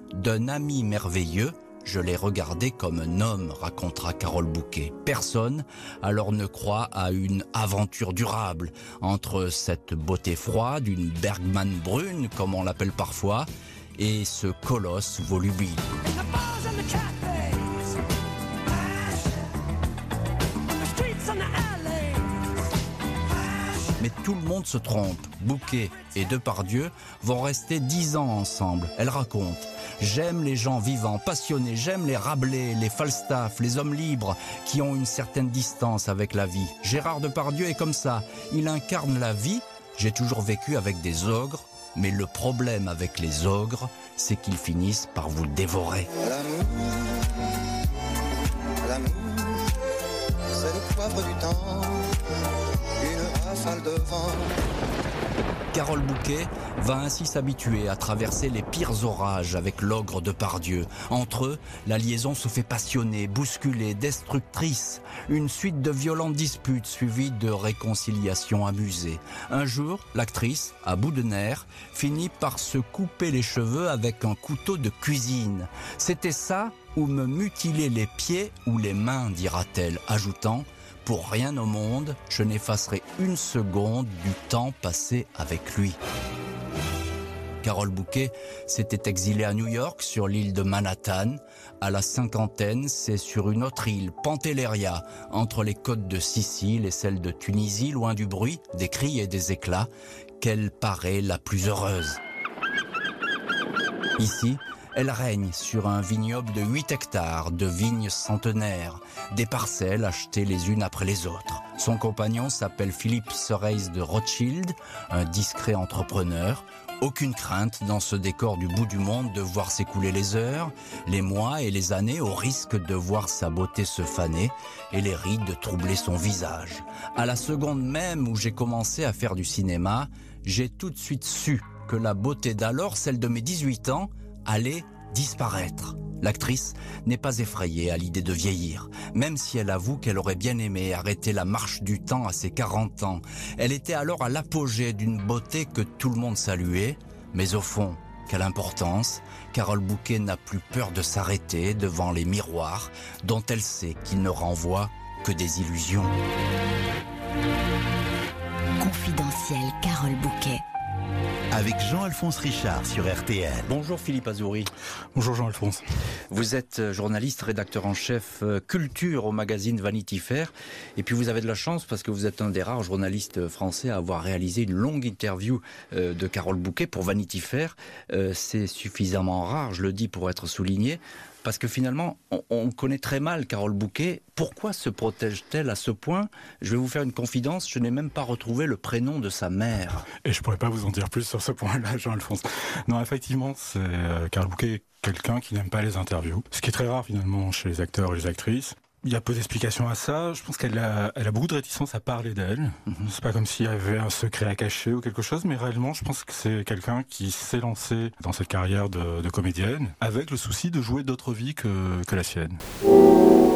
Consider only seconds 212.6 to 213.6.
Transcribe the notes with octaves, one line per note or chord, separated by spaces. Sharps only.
A2 F#3 B3 G4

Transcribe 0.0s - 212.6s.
D'un ami merveilleux, je l'ai regardé comme un homme, racontera Carole Bouquet. Personne alors ne croit à une aventure durable entre cette beauté froide, une Bergman brune, comme on l'appelle parfois, et ce colosse volubile. Tout le monde se trompe. Bouquet et Depardieu vont rester dix ans ensemble. Elle raconte. J'aime les gens vivants, passionnés, j'aime les Rabelais, les Falstaff, les hommes libres qui ont une certaine distance avec la vie. Gérard Depardieu est comme ça. Il incarne la vie. J'ai toujours vécu avec des ogres, mais le problème avec les ogres, c'est qu'ils finissent par vous dévorer. L'amour, l'amour, c'est le poivre du temps, Carole Bouquet va ainsi s'habituer à traverser les pires orages avec l'ogre de Pardieu. Entre eux, la liaison se fait passionnée, bousculée, destructrice. Une suite de violentes disputes suivies de réconciliations amusées. Un jour, l'actrice, à bout de nerfs, finit par se couper les cheveux avec un couteau de cuisine. C'était ça ou me mutiler les pieds ou les mains, dira-t-elle, ajoutant pour rien au monde, je n'effacerai une seconde du temps passé avec lui. Carole Bouquet s'était exilée à New York sur l'île de Manhattan. À la cinquantaine, c'est sur une autre île, Pantelleria, entre les côtes de Sicile et celles de Tunisie, loin du bruit, des cris et des éclats, qu'elle paraît la plus heureuse. Ici, elle règne sur un vignoble de 8 hectares de vignes centenaires, des parcelles achetées les unes après les autres. Son compagnon s'appelle Philippe Soreis de Rothschild, un discret entrepreneur. Aucune crainte dans ce décor du bout du monde de voir s'écouler les heures, les mois et les années au risque de voir sa beauté se faner et les rides troubler son visage. À la seconde même où j'ai commencé à faire du cinéma, j'ai tout de suite su que la beauté d'alors, celle de mes 18 ans, allait disparaître. L'actrice n'est pas effrayée à l'idée de vieillir, même si elle avoue qu'elle aurait bien aimé arrêter la marche du temps à ses 40 ans. Elle était alors à l'apogée d'une beauté que tout le monde saluait, mais au fond, quelle importance Carole Bouquet n'a plus peur de s'arrêter devant les miroirs dont elle sait qu'ils ne renvoient que des illusions. Confidentiel Carole Bouquet. Avec Jean-Alphonse Richard sur RTL. Bonjour Philippe Azouri. Bonjour Jean-Alphonse. Vous êtes euh, journaliste, rédacteur en chef euh, culture au magazine Vanity Fair. Et puis vous avez de la chance parce que vous êtes un des rares journalistes français à avoir réalisé une longue interview euh, de Carole Bouquet pour Vanity Fair. C'est suffisamment rare, je le dis, pour être souligné. Parce que finalement, on, on connaît très mal Carole Bouquet. Pourquoi se protège-t-elle à ce point? Je vais vous faire une confidence, je n'ai même pas retrouvé le prénom de sa mère. Et je pourrais pas vous en dire plus sur ce point-là, Jean-Alphonse. Non, effectivement, c'est euh, Carole Bouquet quelqu'un qui n'aime pas les interviews. Ce qui est très rare finalement chez les acteurs et les actrices. Il y a peu d'explications à ça. Je pense qu'elle a, elle a beaucoup de réticence à parler d'elle. C'est pas comme s'il y avait un secret à cacher ou quelque chose, mais réellement, je pense que c'est quelqu'un qui s'est lancé dans cette carrière de, de comédienne avec le souci de jouer d'autres vies que, que la sienne.